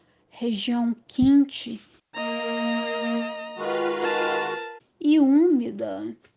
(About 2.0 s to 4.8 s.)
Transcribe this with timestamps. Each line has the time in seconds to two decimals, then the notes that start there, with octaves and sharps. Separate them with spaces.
2.14 A#3 D#5 A#5
3.57 D#3 G#3 F4 F#4 B4 F5
4.00 A#4 A5